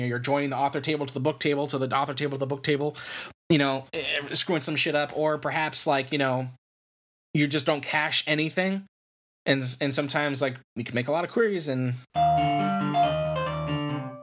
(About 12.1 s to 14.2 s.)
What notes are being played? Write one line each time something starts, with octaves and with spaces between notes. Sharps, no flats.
D#2 F5
D3
G3
D3
F5
D#2 D#5
D#2
C5
D#2 D5
D3
C3